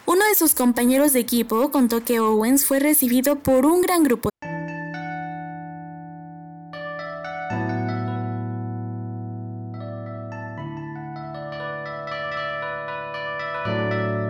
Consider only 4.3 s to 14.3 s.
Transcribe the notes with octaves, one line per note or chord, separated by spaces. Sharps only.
E3 D4 A5
A5
F#5
D5
E5
F#5
A2 F#3 B3 E4 A5
F#5
E5
B4
E5
D5
E5
A5
D3 A3 E4 B5
A5
F#5
E5
D5
D5
B4
E5
E5
D5
E5
D5
B4
B4
D5
E5
B4
A2 F#3 A3 D4 D5
E5